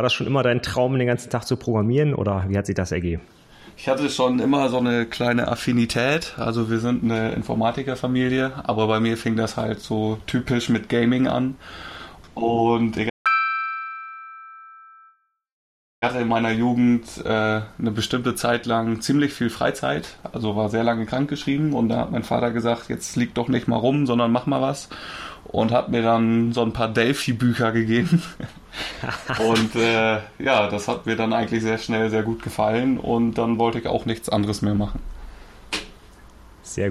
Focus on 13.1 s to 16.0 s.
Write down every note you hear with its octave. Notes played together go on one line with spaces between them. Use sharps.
E6 G6 D7